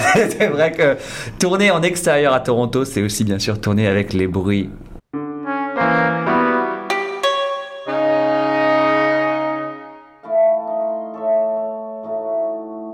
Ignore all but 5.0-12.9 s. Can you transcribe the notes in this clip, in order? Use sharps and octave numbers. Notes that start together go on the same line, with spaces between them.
D3
C#4
E3 A#3 C#4 C5
G3 B3 E4 F#4
G4
C#5
C#3 D#4 D#5
A3 E4 A4 F5
D#4 D#5
C6
A4 C#5 E5
C#5
A2 A3 D#4 F#4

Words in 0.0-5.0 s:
c'est vrai que tourner en extérieur à Toronto, c'est aussi bien sûr tourner avec les bruits